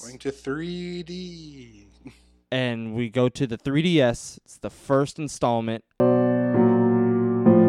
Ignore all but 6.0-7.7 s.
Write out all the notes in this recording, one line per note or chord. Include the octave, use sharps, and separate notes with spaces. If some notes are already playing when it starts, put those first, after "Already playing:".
Already playing: B2 F#3 C5 D5
A#2 F#3
A2 F3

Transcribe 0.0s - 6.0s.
Going to 3D. and we go to the 3DS. It's the first installment.